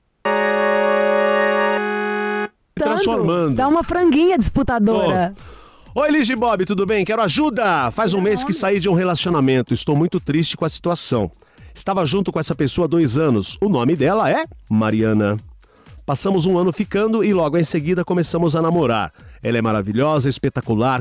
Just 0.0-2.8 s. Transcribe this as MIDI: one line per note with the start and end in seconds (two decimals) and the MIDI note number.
0.25 2.45 56
0.25 2.45 66
0.25 2.45 68
0.25 1.77 73
0.25 1.77 74
0.25 1.77 82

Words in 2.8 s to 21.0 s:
Disputando. transformando. Dá uma franguinha disputadora. Oi, Liz e Bob, tudo bem? Quero ajuda! Faz um mês que saí de um relacionamento. Estou muito triste com a situação. Estava junto com essa pessoa há dois anos. O nome dela é Mariana. Passamos um ano ficando e logo em seguida começamos a namorar. Ela é maravilhosa, espetacular,